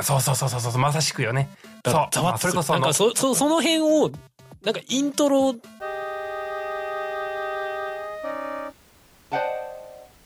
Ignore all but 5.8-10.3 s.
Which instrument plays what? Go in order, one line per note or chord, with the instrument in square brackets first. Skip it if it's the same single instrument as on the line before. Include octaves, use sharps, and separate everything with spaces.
[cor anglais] G4 [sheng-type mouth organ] G#4 [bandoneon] D#5
[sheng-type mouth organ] C#4 D#4 D5
[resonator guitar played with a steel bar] C5 D5 D#5 F#5 G5 A5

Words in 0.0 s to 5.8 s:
そうそうそうそうそう、まさしくよね。だそう。ざわそれこそなんかそ、そ、その辺を、なんかイントロ、